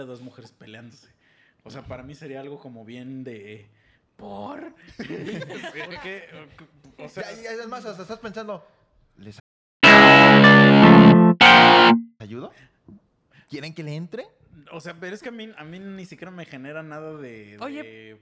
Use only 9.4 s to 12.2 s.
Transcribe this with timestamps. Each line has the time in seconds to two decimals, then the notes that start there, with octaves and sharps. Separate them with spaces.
9.84 C#2 G#3 E4
10.44 D5
10.82 F3 A3
11.41 A#2 F3 F#5 G5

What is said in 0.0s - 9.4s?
dos mujeres peleándose. O sea, para mí sería algo como bien de... ¿Por? Porque, o sea, Ya, ya, es más, hasta estás pensando, ¿les